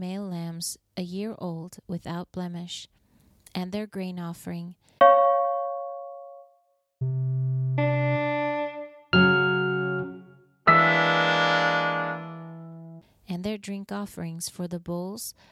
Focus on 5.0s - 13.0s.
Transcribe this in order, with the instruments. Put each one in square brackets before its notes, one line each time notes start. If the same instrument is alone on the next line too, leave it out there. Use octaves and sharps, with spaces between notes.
[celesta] C#5 F5 C#6
[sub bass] C3
[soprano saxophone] D4
[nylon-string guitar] C#3 F#3 [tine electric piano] F6
[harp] E3 [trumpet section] G#3 A#3 D4 [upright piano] E6 B6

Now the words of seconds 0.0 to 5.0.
male lambs a year old without blemish, and their grain offering,